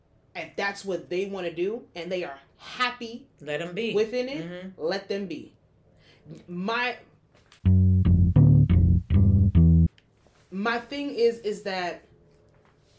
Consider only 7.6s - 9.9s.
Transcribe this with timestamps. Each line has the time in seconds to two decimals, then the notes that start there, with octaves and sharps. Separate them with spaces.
7.65 F#2
8.05 G1 F2
8.36 D2 A2 D3 B3
8.69 F1 A#1 F2
9.10 E1 G2
9.55 E2 E3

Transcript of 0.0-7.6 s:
and that's what they want to do, and they are happy Let them be within it, Mhm. let them be. My